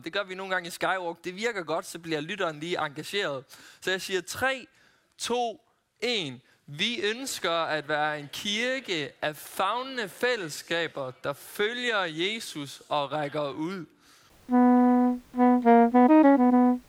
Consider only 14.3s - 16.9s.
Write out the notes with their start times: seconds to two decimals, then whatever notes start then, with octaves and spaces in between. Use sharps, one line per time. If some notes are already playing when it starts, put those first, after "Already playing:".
14.51 B3
15.37 B3
15.65 A#3
15.94 B3
16.09 D#4
16.24 C#4
16.38 B3
16.52 B3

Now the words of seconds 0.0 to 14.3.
Det gør vi nogle gange i Skywalk. Det virker godt, så bliver lytteren lige engageret. Så jeg siger 3, 2, 1. Vi ønsker at være en kirke af fagnende fællesskaber, der følger Jesus og rækker ud.